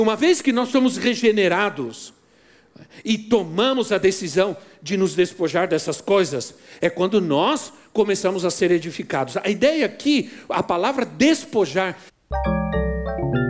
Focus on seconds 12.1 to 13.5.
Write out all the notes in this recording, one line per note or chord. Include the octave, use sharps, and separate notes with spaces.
C2 D5 G5 A#5
E3 G#3 C#5 D6 G#6 D7
C2 F3 A4 D5 A#6
C#5 E5 G5
C#3 F4
B2 B3 G4 F6 A6